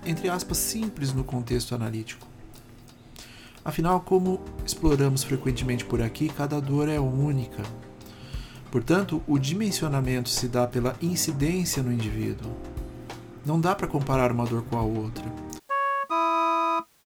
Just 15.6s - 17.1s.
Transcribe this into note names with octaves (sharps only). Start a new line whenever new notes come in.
C#5
E4 D#6